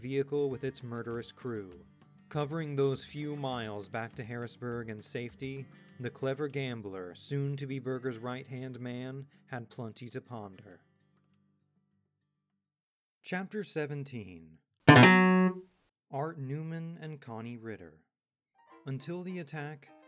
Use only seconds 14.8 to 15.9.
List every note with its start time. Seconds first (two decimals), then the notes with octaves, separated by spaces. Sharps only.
14.89 D3
14.96 B2
15.03 F#3